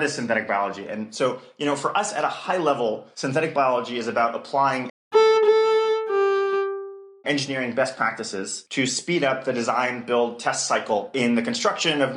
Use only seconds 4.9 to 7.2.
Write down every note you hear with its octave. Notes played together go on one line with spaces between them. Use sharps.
A4
A4
G4